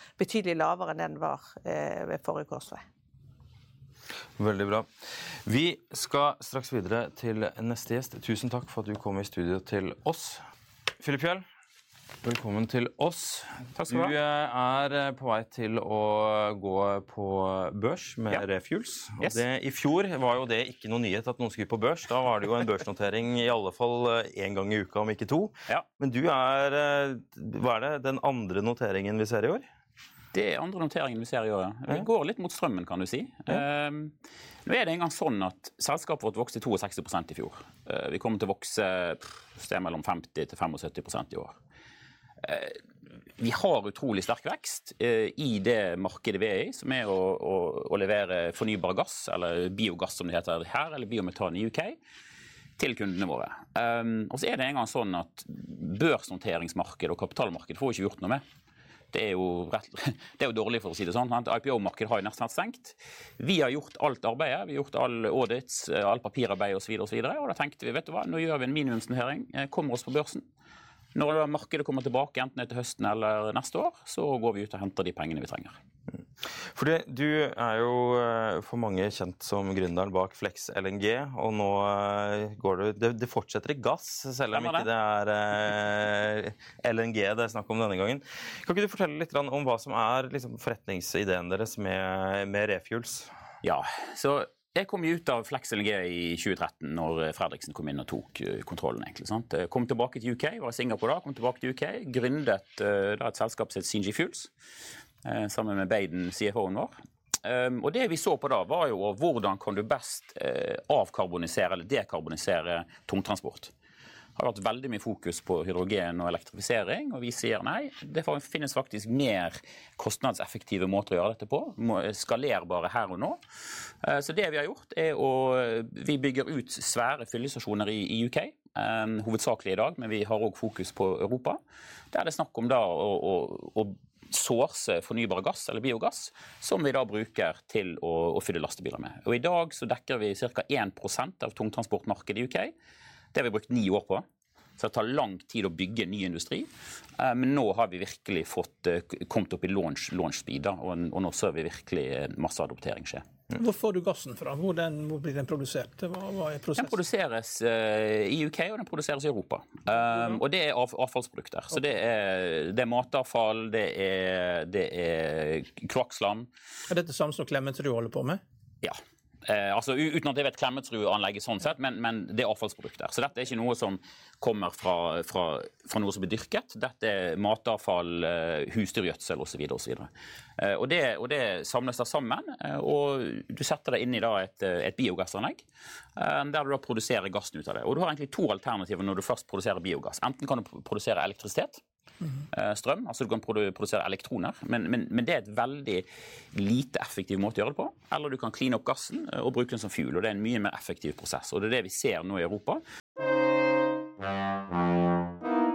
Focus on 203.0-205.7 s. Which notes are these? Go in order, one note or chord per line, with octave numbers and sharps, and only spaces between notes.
C#3 D#4 C5
G2
F2
A#3 B3 D#4 E4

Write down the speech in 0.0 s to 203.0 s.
betydelig lavere enn den var eh, ved forrige korsvei. Veldig bra. Vi skal straks videre til neste gjest. Tusen takk for at du kom i studio til oss. Filip Fjell, Velkommen til oss. Takk skal Du ha. Du er eh, på vei til å gå på børs med ja. Refuels. Yes. Det, I fjor var jo det ikke noe nyhet at noen skulle på børs. Da var det jo en børsnotering i alle fall én eh, gang i uka, om ikke to. Ja. Men du er eh, hva er det, den andre noteringen vi ser i år? Det er andre noteringen vi ser i år, ja. Vi går litt mot strømmen, kan du si. Ja. Um, nå er det engang sånn at selskapet vårt vokste 62% i fjor. Uh, vi kommer til å vokse sted mellom 50 til 75% i år. Eh, vi har utrolig sterk vekst eh, i det markedet vi er i, som er å, å, å levere fornybar gass, eller biogass som det heter her, eller biometan i UK, til kundene våre. Um, og så er det en gang sånn at Børsnoteringsmarkedet og kapitalmarkedet får ikke gjort noe med. Det er jo, rett, det er jo dårlig, for å si det sånn. IPO-markedet har jo nesten vært stengt. Vi har gjort alt arbeidet. Vi har gjort all audits, all papirarbeid osv. Og, så videre, og, så og da tenkte vi vet du hva, nå gjør vi en minimumsnotering, kommer oss på børsen. Når markedet kommer tilbake, enten etter høsten eller neste år, så går vi ut og henter de pengene vi trenger. Fordi Du er jo eh, for mange kjent som gründeren bak Flex LNG, og nå eh, går det Det, det fortsetter i gass, selv om ikke det er eh, LNG det er snakk om denne gangen. Kan ikke du fortelle litt om hva som er liksom, forretningsideen deres med, med Refuels? Ja, så jeg kom ut av Flex LNG i 2013, når Fredriksen kom inn og tok kontrollen. egentlig. Sant? Kom tilbake til UK, var i Singapore da, kom tilbake til UK, gründet da, et selskap som het CNG Fuels. Eh, sammen med Baden, CFO-en vår. Um, og Det vi så på da, var jo hvordan kan du best avkarbonisere eller dekarbonisere tungtransport. Har vært veldig mye fokus på hydrogen og elektrifisering, og vi sier nei. Det finnes faktisk mer kostnadseffektive måter å gjøre dette på. Skalerbare her og nå. Uh, så det vi har gjort, er å Vi bygger ut svære fyllestasjoner i, UK. Um, hovedsakelig i dag, men vi har òg fokus på Europa. Der det er snakk om da å, å, å source fornybar gass, eller biogass, som vi da bruker til å, å fylle lastebiler med. Og I dag så dekker vi ca. 1% av tungtransportmarkedet i UK. Det har vi brukt ni år på. Så det tar lang tid å bygge ny industri. Eh, men nå har vi virkelig fått, eh, kommet opp i launch, launch speed, og, og nå ser vi virkelig masse adoptering skje. Hvor får du gassen fra? Hvor, den, hvor blir den produsert? Hva, hva? Den produseres uh, i UK og den produseres i Europa. Um, og det er av, avfallsprodukter. Så det er, det er, matavfall, det er, det er kloakkslam. Er dette samme som du holder på med? Ja. Eh, altså Uten at jeg vet Klemetsrud-anlegget sånn sett, men, men, det er avfallsprodukter. Så dette er ikke noe som kommer fra, fra, fra noe som blir dyrket. Dette er matavfall, eh, husdyrgjødsel osv. Og, eh, og, det, og det samles da sammen, eh, og du setter det inn i da et, eh, et biogassanlegg. Eh, der du da produserer gassen ut av det. Og Du har egentlig to alternativer når du først produserer biogass. Enten kan du produsere elektrisitet. Eh, strøm. Altså du kan produsere elektroner, men, men, men, det er et veldig lite effektiv måte å gjøre det på. Eller du kan kline opp gassen eh, og bruke den som fuel. og Det er en mye mer effektiv prosess. og Det er det vi ser nå i Europa.